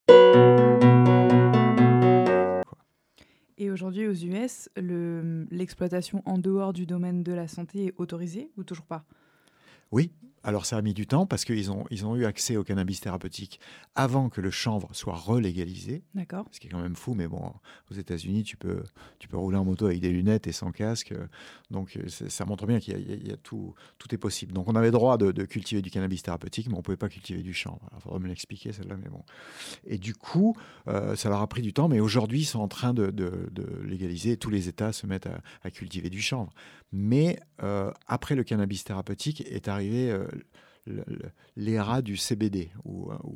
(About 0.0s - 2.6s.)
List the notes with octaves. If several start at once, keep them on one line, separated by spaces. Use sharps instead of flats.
F#3 B4
B2
A3
B2
F#3
B2
A3
B2
F#3
F#2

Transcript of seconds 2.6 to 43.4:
Quoi. Et aujourd'hui, aux US, le- l'exploitation en dehors du domaine de la santé est autorisée ou toujours pas? Oui, alors ça a mis du temps parce qu'ils ont, ils ont eu accès au cannabis thérapeutique avant que le chanvre soit relégalisé. D'accord. Ce qui est quand même fou, mais bon, aux États-Unis, tu peux, tu peux rouler en moto avec des lunettes et sans casque. Donc, euh, ça montre bien qu'il y a, il y a- tout, tout est possible. Donc, on avait droit de, de cultiver du cannabis thérapeutique, mais on pouvait pas cultiver du chanvre. Il faudrait me l'expliquer, celle-là, mais bon. Et du coup, euh, ça leur a pris du temps, mais aujourd'hui, ils sont en train de, de- de légaliser. Tous les États se mettent à, à cultiver du chanvre. Mais euh, après le cannabis thérapeutique est arrivé euh, le- le- l'ère du CBD, où,